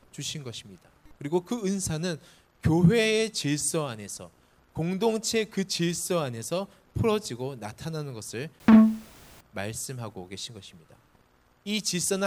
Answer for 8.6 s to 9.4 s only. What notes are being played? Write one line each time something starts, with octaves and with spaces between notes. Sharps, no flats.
A3